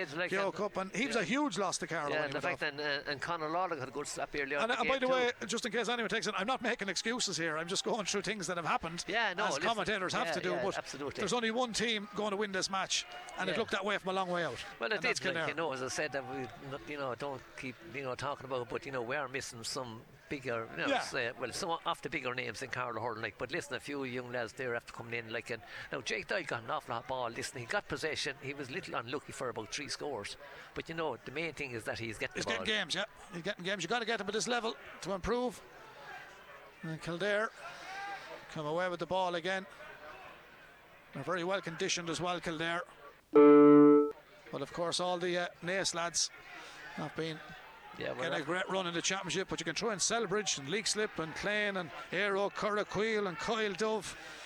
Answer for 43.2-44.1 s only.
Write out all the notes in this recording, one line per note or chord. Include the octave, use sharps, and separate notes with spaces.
D4 A4